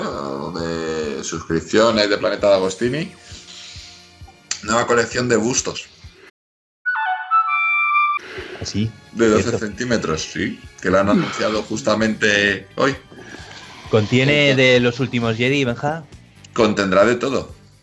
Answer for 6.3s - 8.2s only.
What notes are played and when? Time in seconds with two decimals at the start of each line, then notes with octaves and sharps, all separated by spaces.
6.86 F#6
6.95 A5
7.06 F#5
7.30 E6
7.47 D6